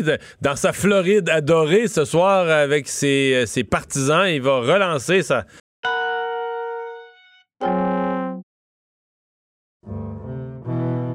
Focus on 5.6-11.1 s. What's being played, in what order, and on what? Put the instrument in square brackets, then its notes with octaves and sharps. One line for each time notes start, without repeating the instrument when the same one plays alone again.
[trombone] A#4 [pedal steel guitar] F#5 [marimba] B5
[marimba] F#3 F4 G5 [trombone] C4 [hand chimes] G#4 C#5 G#5
[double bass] D2 G2
C3
B2 E3